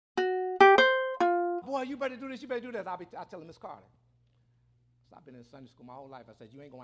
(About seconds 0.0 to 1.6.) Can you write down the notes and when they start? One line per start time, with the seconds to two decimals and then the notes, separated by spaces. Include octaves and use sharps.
0.17 F#4
0.60 G4
0.78 C5
1.20 F4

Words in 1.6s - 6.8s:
boy, you better do this, you better do that. I'll, be, I'll tell Miss Carter. So I've been in Sunday school my whole life. I said, you ain't going